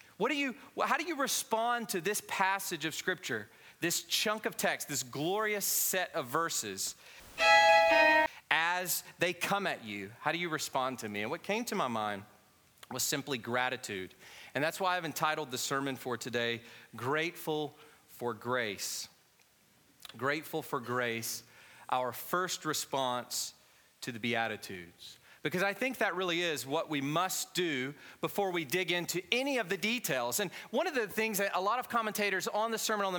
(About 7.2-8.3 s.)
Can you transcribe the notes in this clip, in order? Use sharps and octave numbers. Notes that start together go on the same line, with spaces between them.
E5 G#5
D#4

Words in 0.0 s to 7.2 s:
What do you, how do you respond to this passage of Scripture, this chunk of text, this glorious set of verses?